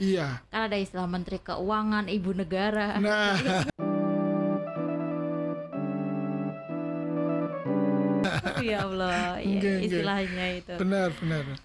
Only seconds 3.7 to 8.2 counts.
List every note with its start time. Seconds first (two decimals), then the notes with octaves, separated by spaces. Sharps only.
3.79 E3 G3 D4 D5
4.67 E5
4.75 E3 B3 D4 D5
4.88 E5
5.00 E5
5.11 D5
5.73 D3 G3 C#4 E5
6.69 E3 B3 D4
7.17 D5
7.29 E5
7.42 D5
7.53 C#5
7.65 C#3 G3 D4 B4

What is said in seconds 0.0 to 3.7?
Iya. Kan ada istilah Menteri Keuangan, Ibu Negara. Nah,